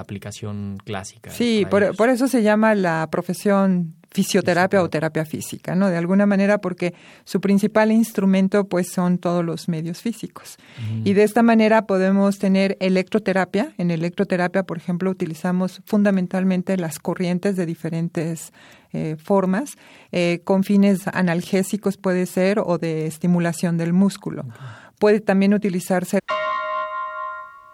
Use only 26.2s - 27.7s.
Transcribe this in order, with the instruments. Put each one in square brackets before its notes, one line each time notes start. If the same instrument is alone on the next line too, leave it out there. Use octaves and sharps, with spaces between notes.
[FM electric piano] D#5 C6 C#6 F6 A#6